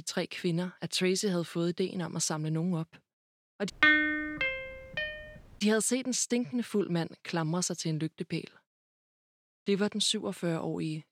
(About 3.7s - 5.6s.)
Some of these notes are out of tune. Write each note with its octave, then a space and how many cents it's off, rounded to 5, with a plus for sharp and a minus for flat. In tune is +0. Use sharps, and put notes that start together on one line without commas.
D#4 -45
C5 +10
D#5 -35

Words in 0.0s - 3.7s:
tre kvinder, at Tracy havde fået ideen om at samle nogen op, og